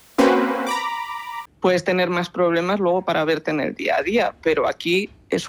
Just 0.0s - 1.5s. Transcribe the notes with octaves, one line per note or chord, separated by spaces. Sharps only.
A#3 C4 C#4 F#4 B4 C5
A#5 B5 D6